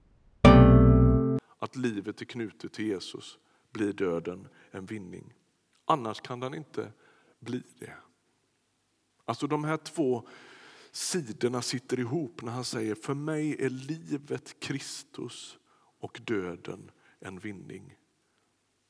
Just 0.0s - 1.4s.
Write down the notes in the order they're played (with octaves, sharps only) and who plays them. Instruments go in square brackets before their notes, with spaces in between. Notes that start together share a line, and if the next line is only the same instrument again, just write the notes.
[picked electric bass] B1 B3 [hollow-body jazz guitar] C3 A3 D5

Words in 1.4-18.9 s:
att livet är knutet till Jesus blir döden en vinning. Annars kan den inte bli det. Alltså de här två sidorna sitter ihop när han säger för mig är livet Kristus och döden en vinning.